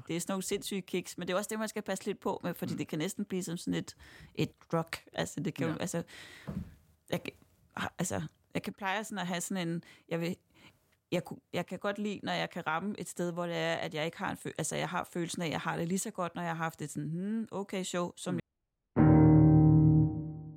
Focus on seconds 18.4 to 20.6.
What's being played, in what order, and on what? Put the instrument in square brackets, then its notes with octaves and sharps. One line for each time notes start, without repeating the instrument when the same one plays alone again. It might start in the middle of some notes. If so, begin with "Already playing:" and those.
[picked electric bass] A1 D#2 A#2 D#3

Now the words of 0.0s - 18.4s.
Det er sådan nogle sindssyge kiks, men det er også det, man skal passe lidt på med, fordi det kan næsten blive som sådan et, et drug. Altså, det kan jo, Ja. altså, jeg, altså, jeg kan pleje sådan at have sådan en, jeg vil, jeg, jeg kan godt lide, når jeg kan ramme et sted, hvor det er, at jeg ikke har en føl- altså jeg har følelsen af, at jeg har det lige så godt, når jeg har haft et sådan, hmm, okay show, som mm.